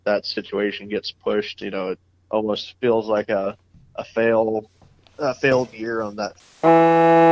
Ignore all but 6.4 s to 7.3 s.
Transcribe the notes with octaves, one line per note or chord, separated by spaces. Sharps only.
E3